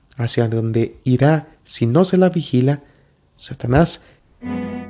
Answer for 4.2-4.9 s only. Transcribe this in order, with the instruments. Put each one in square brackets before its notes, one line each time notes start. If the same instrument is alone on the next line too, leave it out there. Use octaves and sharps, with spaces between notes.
[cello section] F#2 F3 G#3 B3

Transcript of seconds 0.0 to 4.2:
hacia donde irá si no se la vigila, Satanás